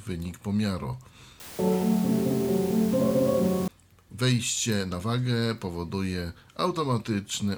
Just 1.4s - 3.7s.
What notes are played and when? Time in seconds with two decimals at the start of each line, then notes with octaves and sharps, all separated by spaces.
1.59 F#3 A4
1.81 A3
2.04 C3
2.26 C3
2.48 F#3
2.70 A3
2.93 C3 C5
3.01 C#5
3.10 C5
3.15 C3
3.26 C#5
3.38 F#3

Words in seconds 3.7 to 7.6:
Wejście na wagę powoduje automatyczne